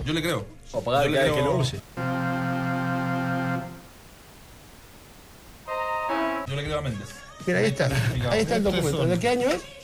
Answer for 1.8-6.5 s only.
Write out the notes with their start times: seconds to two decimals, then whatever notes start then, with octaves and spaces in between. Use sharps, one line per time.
1.97 C3 F3
5.67 C5 D#5 A#5
6.09 C4 C#4 E4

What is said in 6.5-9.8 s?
Yo le creo a Méndez. Mira, ahí está. Ahí está el documento. ¿De qué año es?